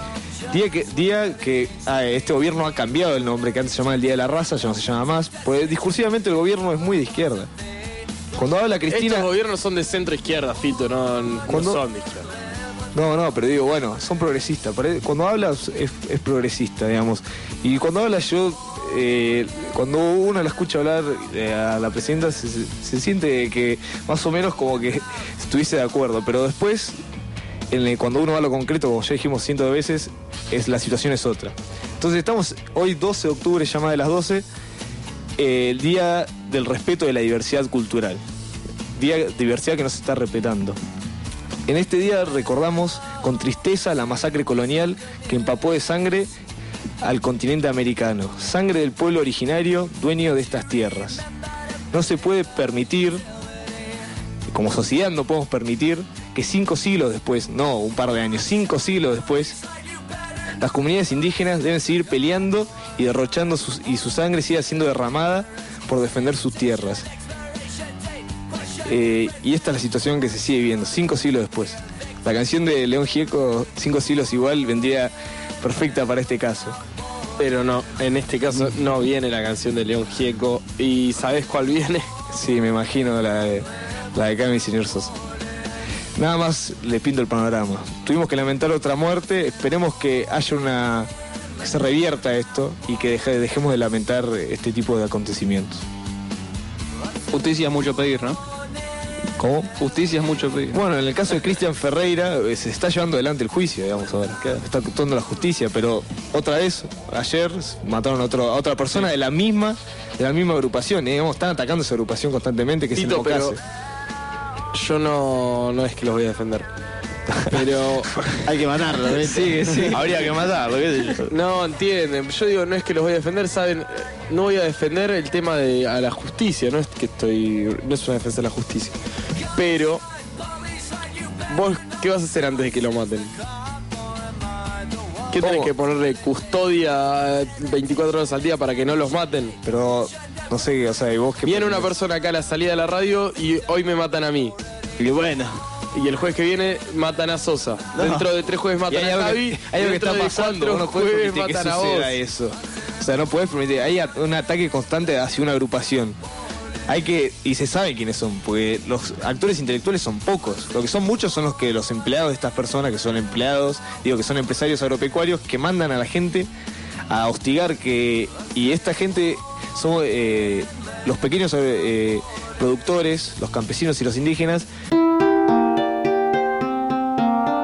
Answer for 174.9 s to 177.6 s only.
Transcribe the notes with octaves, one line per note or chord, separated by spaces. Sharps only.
E4
G4
A#3
D5
G4
C5
C4
C4
A#3
D4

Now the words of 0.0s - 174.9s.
Día que, día que ah, este gobierno ha cambiado el nombre, que antes se llamaba el Día de la Raza, ya no se llama más. Pues discursivamente el gobierno es muy de izquierda. Cuando habla Cristina. Estos gobiernos son de centro izquierda, Fito, no, no ¿Cuándo? son de izquierda. No, no, pero digo, bueno, son progresistas. Cuando hablas es, es progresista, digamos. Y cuando habla yo, eh, cuando uno la escucha hablar eh, a la presidenta, se, se- se siente que más o menos como que estuviese de acuerdo. Pero después, cuando uno va a lo concreto, como ya dijimos cientos de veces, es, la situación es otra. Entonces estamos hoy 12 de octubre, ya más de las 12, eh, el Día del Respeto de la Diversidad Cultural. Día diversidad que no se está respetando. En este día recordamos con tristeza la masacre colonial que empapó de sangre al continente americano, sangre del pueblo originario, dueño de estas tierras. No se puede permitir, como sociedad no podemos permitir, que cinco siglos después, no un par de años, cinco siglos después, las comunidades indígenas deben seguir peleando y derrochando sus, y su sangre siga siendo derramada por defender sus tierras. Eh, y esta es la situación que se sigue viviendo, cinco siglos después. La canción de León Gieco, Cinco siglos igual, vendría perfecta para este caso. Pero no, en este caso no viene la canción de León Gieco. ¿Y sabes cuál viene? Sí, me imagino la de, la de Cami Señor Sosa. Nada más le pinto el panorama. Tuvimos que lamentar otra muerte, esperemos que haya una. que se revierta esto y que deje- dejemos de lamentar este tipo de acontecimientos. Justicia es mucho pedir, ¿no? ¿Cómo? Justicia es mucho pedir. Bueno, en el caso de Cristian Ferreira eh, se está llevando adelante el juicio, digamos ahora. Está actuando la justicia, pero otra vez, ayer mataron a, otro- a otra persona de la misma, de la misma agrupación. digamos, están atacando esa agrupación constantemente, que es Tito, el Mocase. pero yo no, no es que los voy a defender. Pero. Hay que matarlo, ¿ves? Sí, sí. Habría que matarlo, qué sé yo. No, entienden. Yo digo, no es que los voy a defender, saben, no voy a defender el tema de a la justicia, no es que estoy. no es una defensa de la justicia. Pero. ¿Vos qué vas a hacer antes de que lo maten? ¿Qué tenés ¿Cómo? que ponerle custodia 24 horas al día para que no los maten? Pero, no sé, o sea, ¿y vos qué Viene una persona acá a la salida de la radio y hoy me matan a mí. Y bueno. Y el jueves que viene matan a Sosa. No. Dentro de tres jueves matan hay a algo Javi. que, hay algo que está pasando, no puedes jueves permitir que matan a vos. suceda eso. O sea, no puedes permitir, hay un ataque constante hacia una agrupación. Hay que, y se sabe quiénes son, porque los actores intelectuales son pocos. Lo que son muchos son los que los empleados de estas personas, que son empleados, digo que son empresarios agropecuarios, que mandan a la gente a hostigar que. Y esta gente son eh, los pequeños eh, productores, los campesinos y los indígenas,